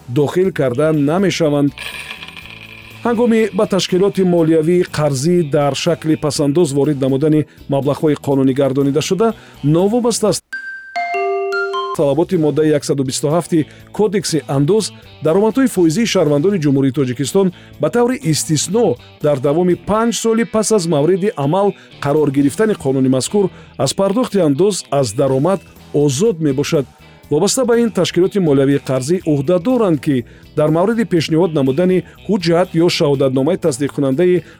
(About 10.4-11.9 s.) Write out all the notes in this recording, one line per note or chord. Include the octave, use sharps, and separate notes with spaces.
G6
F5
G4
F6
C6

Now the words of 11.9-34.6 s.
талаботи моддаи 127 кодекси андоз даромадҳои фоизии шаҳрвандони ҷумҳурии тоҷикистон ба таври истисно дар давоми панҷ соли пас аз мавриди амал қарор гирифтани қонуни мазкур аз пардохти андоз аз даромад озод мебошад вобаста ба ин ташкилоти молиявии қарзӣ ӯҳда доранд ки дар мавриди пешниҳод намудани ҳуҷҷат ё шаҳодатномаи тасдиқкунандаи